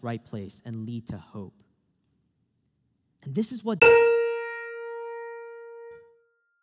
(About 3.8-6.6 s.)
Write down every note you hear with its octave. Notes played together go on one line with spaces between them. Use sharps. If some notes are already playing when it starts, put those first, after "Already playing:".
A#4 E7